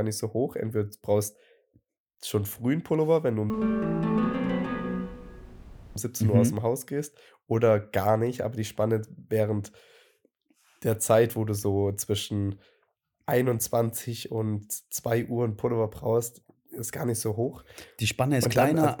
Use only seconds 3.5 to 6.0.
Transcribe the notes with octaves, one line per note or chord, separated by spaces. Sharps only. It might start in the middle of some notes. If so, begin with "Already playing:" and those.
Already playing: A3
G3
E3
C3 A3
B3
F#3
C3 C4
C3
B3
F#3 B3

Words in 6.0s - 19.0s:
17 Uhr Mhm. aus dem Haus gehst, oder gar nicht. Aber die Spanne während der Zeit, wo du so zwischen 21 und 2 Uhr einen Pullover brauchst, ist gar nicht so hoch. die Spanne ist Und dann- kleiner